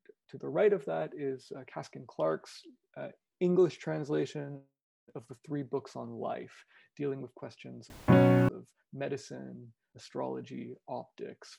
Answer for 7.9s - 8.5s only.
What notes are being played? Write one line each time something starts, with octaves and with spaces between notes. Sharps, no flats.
B2 F#3 C#4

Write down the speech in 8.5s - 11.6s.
of medicine, astrology, optics,